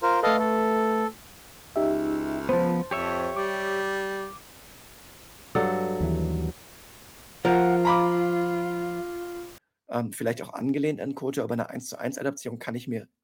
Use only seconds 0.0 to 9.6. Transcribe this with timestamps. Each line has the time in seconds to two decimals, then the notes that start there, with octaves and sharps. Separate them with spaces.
0.02 F4 A#4 C5
0.23 A3 A4 B4 D#5 F5
0.39 A4
1.76 C#2 D#4 G4 E5
2.49 F3 B3 C5 A5
2.91 F2 G4 C#5 E5
3.36 G3 D6
5.55 G2 F#3 A4
6.00 D#2 E3
7.45 F3 F4 A#4 F#5
7.85 F5 A#5 B5 D6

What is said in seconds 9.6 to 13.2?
Ähm, vielleicht auch angelehnt an KOTOR, aber eine 1 zu 1 Adaption kann ich mir